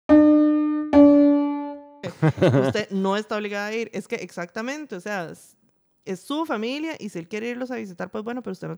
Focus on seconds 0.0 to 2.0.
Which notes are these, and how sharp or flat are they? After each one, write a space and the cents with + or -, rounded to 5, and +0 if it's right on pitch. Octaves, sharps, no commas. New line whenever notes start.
D4 +45
D4 -30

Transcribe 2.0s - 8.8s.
Usted no está obligada a ir. Es que exactamente, o sea, es, es su familia y si él quiere irlos a visitar, pues bueno, pero usted no